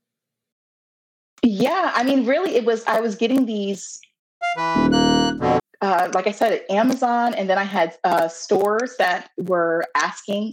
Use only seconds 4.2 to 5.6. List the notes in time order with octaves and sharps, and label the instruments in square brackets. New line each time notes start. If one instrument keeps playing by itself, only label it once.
[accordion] F5
E3 B4
[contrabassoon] D#1
[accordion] A#3 F#6
F2 B2 D3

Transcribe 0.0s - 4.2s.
Yeah, I mean, really, it was, I was getting these,